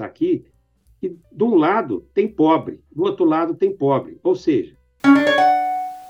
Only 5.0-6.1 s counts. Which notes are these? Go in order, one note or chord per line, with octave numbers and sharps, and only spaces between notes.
C#4
D4
C#5
F#5